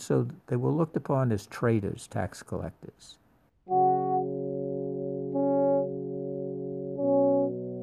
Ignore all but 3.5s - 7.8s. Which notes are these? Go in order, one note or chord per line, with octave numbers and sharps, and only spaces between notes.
C#3 F#3 F#4
C#4
B2 F#3 C#4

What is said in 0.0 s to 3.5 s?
so they were looked upon as traitors, tax collectors,